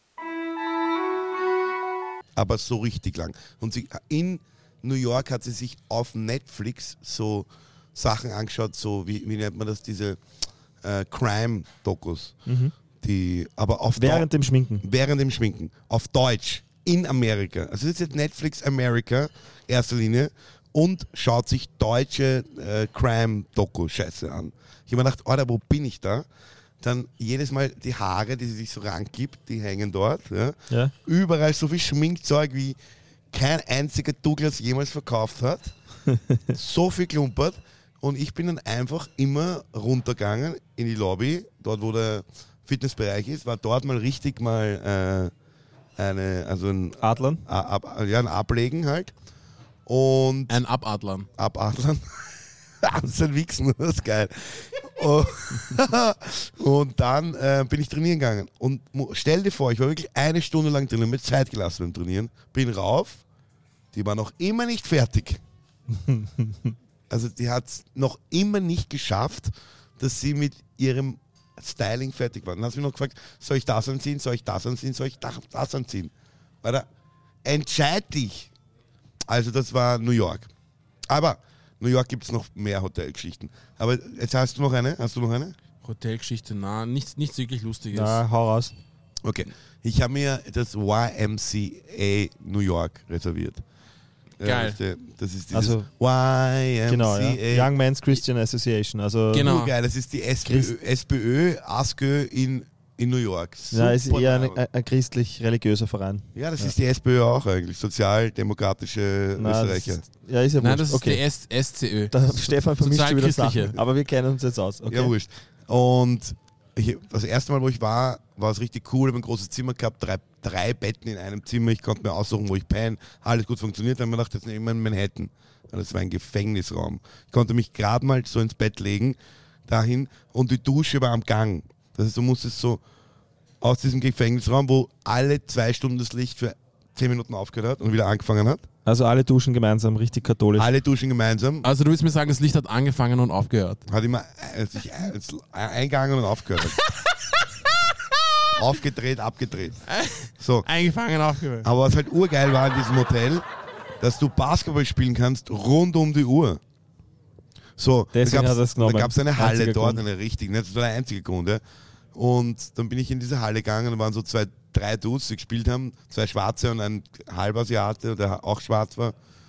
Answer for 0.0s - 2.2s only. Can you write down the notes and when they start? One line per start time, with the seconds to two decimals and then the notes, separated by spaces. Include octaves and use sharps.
0.18 E4 B5
0.57 E4 A5
0.67 B5
0.76 A5
0.85 B5
0.95 F#4 C#6
1.34 F#4 C#6
1.47 B5
1.60 C#6
1.72 B5
1.83 F#5
1.92 B5
2.02 A5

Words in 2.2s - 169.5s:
Aber so richtig lang. Und sie, in New York hat sie sich auf Netflix so Sachen angeschaut, so wie, wie nennt man das, diese äh, Crime-Dokus. Die, aber auf Während dem Schminken. während dem Schminken. Auf Deutsch. In Amerika. Also das ist jetzt Netflix America, erster Linie. Und schaut sich deutsche äh, Crime-Doku-Scheiße an. Ich habe mir gedacht, Alter, wo bin ich da? Dann jedes Mal die Haare, die sie sich so rangibt, die hängen dort. Ja. Ja. Überall so viel Schminkzeug, wie kein einziger Douglas jemals verkauft hat. so viel klumpert. Und ich bin dann einfach immer runtergegangen in die Lobby, dort wo der Fitnessbereich ist, war dort mal richtig mal äh, eine, also ein, Adlern. Ab, ja, ein Ablegen halt. Und Ein Abadlern. abatmen. Amsel wichsen, das ist geil. Und- und dann äh, bin ich trainieren gegangen. Und stell dir vor, ich war wirklich eine Stunde lang drinnen, mit Zeit gelassen beim Trainieren. Bin rauf, die war noch immer nicht fertig. Also die hat es noch immer nicht geschafft, dass sie mit ihrem Styling fertig war. Dann hat sie mich noch gefragt, soll ich das anziehen, soll ich das anziehen, soll ich das, anziehen? Weil entscheid dich. Also das war New York. Aber New York gibt es noch mehr Hotelgeschichten. Aber jetzt hast du noch eine? Hast du noch eine? Hotelgeschichte, na, nichts, nichts wirklich Lustiges. Na, hau raus. Okay. Ich habe mir das YMCA New York reserviert. Geil. Das ist dieses Also, YMCA. Genau, ja. Young Men's Christian Association. Also, Genau. Urgeil, das ist die SPÖ, SPÖ ASKÖ in, in New York. ja, ist Super eher ein, geil. ein, christlich-religiöser Verein. ja, das ist die SPÖ auch eigentlich. Sozialdemokratische Na, das Österreicher. ist, ja, ist ja Nein, wurscht. das ist okay. die S SCÖ. Da, Stefan vermischt schon wieder Sozialchristliche. Sachen. Aber wir kennen uns jetzt aus. Okay. Ja, wurscht. Und ich, das erste Mal, wo ich war, war es richtig cool. Ich habe ein großes Zimmer gehabt, drei, drei Betten in einem Zimmer. Ich konnte mir aussuchen, wo ich penne. Alles gut funktioniert. Dann habe ich mir gedacht, jetzt nehmen wir in Manhattan. Das war ein Gefängnisraum. Ich konnte mich gerade mal so ins Bett legen, dahin. Und die Dusche war am Gang. Das heißt, du musstest so aus diesem Gefängnisraum, wo alle zwei Stunden das Licht für zehn Minuten aufgehört hat und wieder angefangen hat. Also alle duschen gemeinsam, richtig katholisch. Alle duschen gemeinsam. Also du willst mir sagen, das Licht hat angefangen und aufgehört. Hat immer äh, sich äh, eingegangen und aufgehört. Aufgedreht, abgedreht. So. Eingefangen, aufgehört. Aber was halt urgeil war in diesem Hotel, dass du Basketball spielen kannst rund um die Uhr. So, Deswegen da hat er es genommen. Da gab es eine Halle Einziger dort, Grund. eine richtige, das war der einzige Grund. Ja. Und dann bin ich in diese Halle gegangen, da waren so zwei, drei Dudes, die gespielt haben, zwei Schwarze und ein Halbasiate, der auch schwarz war.